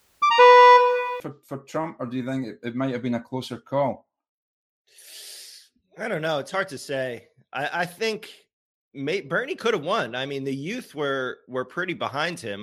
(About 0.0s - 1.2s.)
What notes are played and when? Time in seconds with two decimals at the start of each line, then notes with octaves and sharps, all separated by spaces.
0.22 D6
0.31 A#5
0.39 B4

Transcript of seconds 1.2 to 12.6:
for, for Trump, or do you think it, it might have been a closer call? I don't know. It's hard to say. I, I think may, Bernie could have won. I mean, the youth were were pretty behind him.